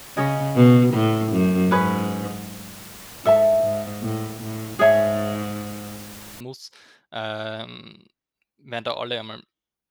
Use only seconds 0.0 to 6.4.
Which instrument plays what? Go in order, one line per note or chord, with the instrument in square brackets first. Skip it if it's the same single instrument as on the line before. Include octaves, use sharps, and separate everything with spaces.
[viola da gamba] C#3 [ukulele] C#4 G#4 D#5
[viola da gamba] B2
A2
F#2
[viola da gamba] G#2 [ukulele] C#4 G#4 B4
[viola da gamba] G#2 [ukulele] A4 E5 A5
[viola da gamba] G#2
A2
A2
[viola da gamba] G#2 [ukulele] G#4 C#5 E5 A5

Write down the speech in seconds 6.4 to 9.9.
muss, ähm, werden da alle einmal